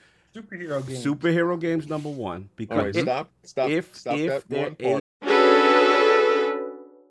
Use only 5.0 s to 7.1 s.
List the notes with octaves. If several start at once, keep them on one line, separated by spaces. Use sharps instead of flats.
C#4 D4 F#4 G#4 A4 B4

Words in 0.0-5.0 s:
Superhero game. Superhero games number one because right, if- stop, stop, if stop if that they're one